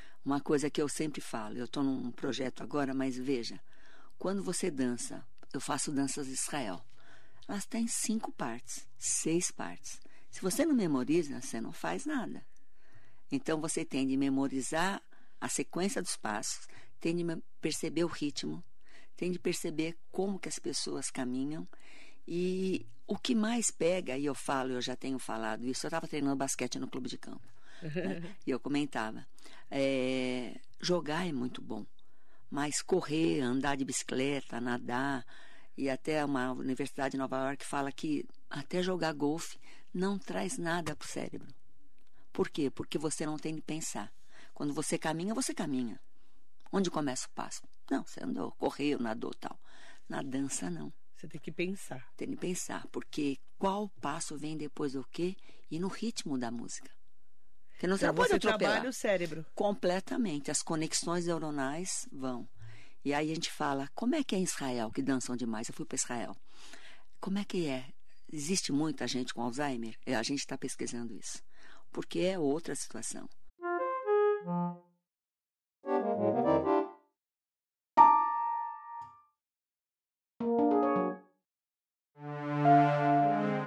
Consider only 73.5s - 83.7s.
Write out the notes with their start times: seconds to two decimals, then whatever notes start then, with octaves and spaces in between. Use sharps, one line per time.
73.62 F4
73.79 C5
74.05 G#4
74.43 F3
75.86 B3 D4 G4 C#5
75.99 G#3 A#3
76.15 A2 F#3 G#3
76.32 C3 A#3 B3
76.44 F2 D#3 C4 D#4 E4 D5
76.63 D4 E4 F4 G4
77.97 A5 A#5 D6
80.40 A#3
80.59 D4
80.71 G#4
80.83 C#5
80.96 F#3
82.15 D3
82.65 F5
83.18 G#3 C4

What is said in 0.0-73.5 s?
uma coisa que eu sempre falo, eu estou num projeto agora, mas veja, quando você dança, eu faço danças de Israel, elas têm cinco partes, seis partes. Se você não memoriza, você não faz nada. Então você tem de memorizar a sequência dos passos, tem de perceber o ritmo, tem de perceber como que as pessoas caminham e o que mais pega, e eu falo, eu já tenho falado isso, eu estava treinando basquete no clube de campo. né? E eu comentava, é, jogar é muito bom, mas correr, andar de bicicleta, nadar, e até uma universidade de Nova York fala que até jogar golfe não traz nada para o cérebro. Por quê? Porque você não tem de pensar. Quando você caminha, você caminha. Onde começa o passo? Não, você andou, correu, nadou tal. Na dança, não. Você tem que pensar. Tem de pensar, porque qual passo vem depois do quê e no ritmo da música. Porque não, você Então não pode você atropelar. trabalha o cérebro. Completamente. As conexões neuronais vão. E aí a gente fala, como é que é em Israel, que dançam demais? Eu fui para Israel. Como é que é? Existe muita gente com Alzheimer? É, A gente está pesquisando isso. Porque é outra situação.